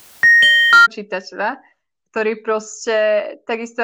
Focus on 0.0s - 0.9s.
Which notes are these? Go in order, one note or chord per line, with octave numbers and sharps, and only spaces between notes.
A#6
G7
F6